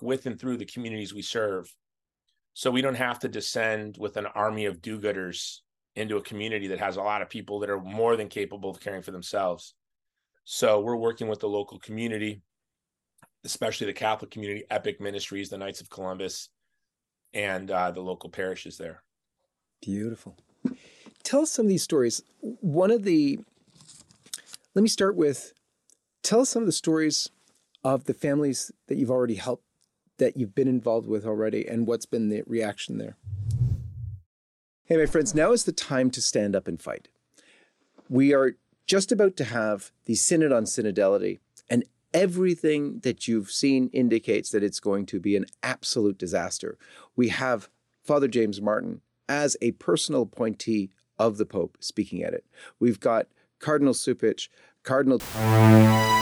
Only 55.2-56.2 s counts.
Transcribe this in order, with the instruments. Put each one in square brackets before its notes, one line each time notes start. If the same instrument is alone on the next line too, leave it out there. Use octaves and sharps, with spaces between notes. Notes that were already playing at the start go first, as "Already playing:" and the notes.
[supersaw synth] A2
B5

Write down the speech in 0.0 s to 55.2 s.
with and through the communities we serve. So we don't have to descend with an army of do gooders into a community that has a lot of people that are more than capable of caring for themselves. So we're working with the local community, especially the Catholic community, Epic Ministries, the Knights of Columbus, and uh, the local parishes there. Beautiful. Tell us some of these stories. One of the, let me start with, tell us some of the stories of the families that you've already helped, that you've been involved with already, and what's been the reaction there. Hey, my friends, now is the time to stand up and fight. We are just about to have the Synod on Synodality, and everything that you've seen indicates that it's going to be an absolute disaster. We have Father James Martin as a personal appointee of the Pope speaking at it. We've got Cardinal Cupich, Cardinal